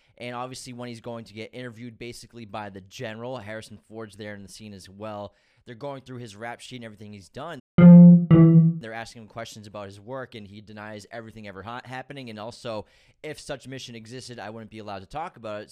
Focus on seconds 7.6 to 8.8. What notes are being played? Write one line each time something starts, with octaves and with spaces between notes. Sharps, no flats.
F3
E3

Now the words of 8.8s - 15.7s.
They're asking him questions about his work and he denies everything ever ha- happening and also if such mission existed, I wouldn't be allowed to talk about it.